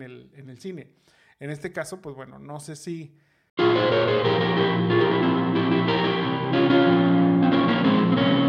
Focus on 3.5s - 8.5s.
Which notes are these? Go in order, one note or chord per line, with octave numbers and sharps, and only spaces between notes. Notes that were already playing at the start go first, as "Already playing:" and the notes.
A#2 F3 F4 G#4
G#4 C5
A#4 C#5
G#4 C5
A#2 F3 G4 A#4
G4 A#4
E4 G4
A#2 F3 F4 G#4
G4 A#4
E4 G4
C4 E4
A#2 F3 E4 G4
E4 G4
G4 A#4
E4 G4
C3 E3
C#4 F4
C#4 F4
A#2 F3
C4
A#2 F3 A#3 C#4
A#3 C#4
G#3 C4
C4
C3 E3 A#3 C#4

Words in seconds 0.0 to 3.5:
el, en el cine? En este caso, pues bueno, no sé si